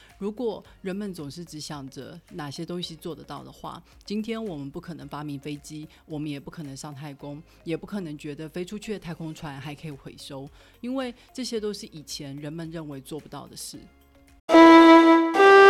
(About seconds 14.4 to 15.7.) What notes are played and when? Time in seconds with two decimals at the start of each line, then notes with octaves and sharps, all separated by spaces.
14.51 E4
15.37 G4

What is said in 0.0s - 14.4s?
如果人们总是只想着哪些东西做得到的话，今天我们不可能发明飞机，我们也不可能上太空，也不可能觉得飞出去的太空船还可以回收，因为这些都是以前人们认为做不到的事。